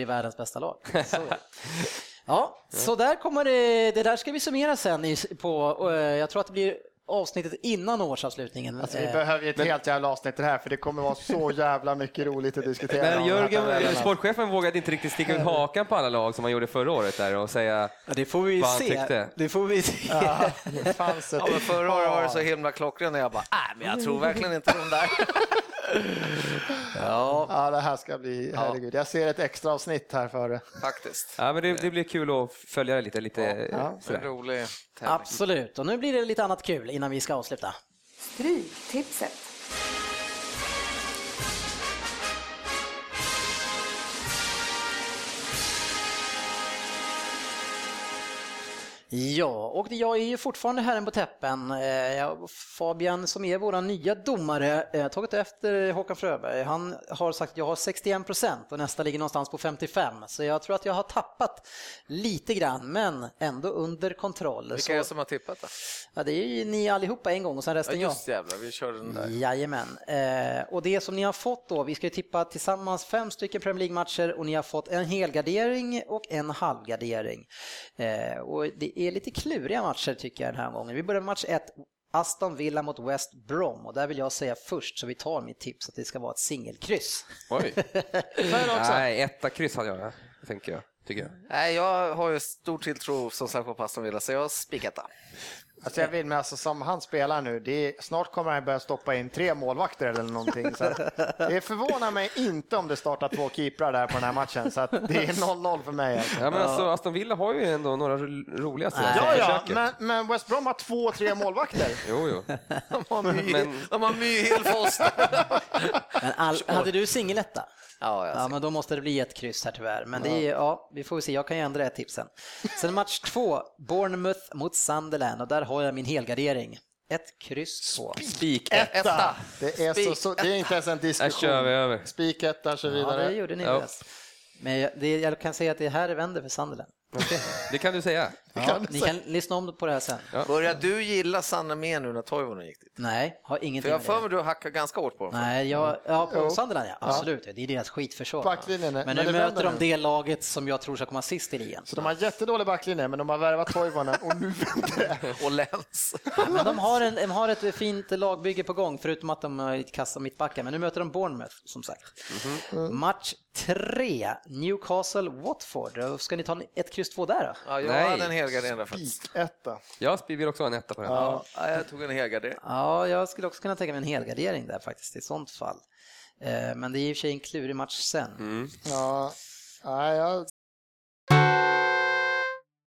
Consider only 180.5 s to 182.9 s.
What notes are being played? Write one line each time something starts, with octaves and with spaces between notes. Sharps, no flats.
D3 F#4 A4 B4 C5